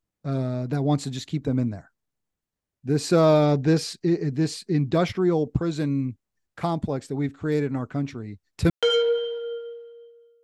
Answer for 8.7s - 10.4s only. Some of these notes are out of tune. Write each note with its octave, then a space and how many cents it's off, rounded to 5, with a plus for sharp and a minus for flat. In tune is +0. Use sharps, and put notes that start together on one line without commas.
A#4 +10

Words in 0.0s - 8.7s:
uh, that wants to just keep them in there? this uh this this industrial prison complex that we've created in our country to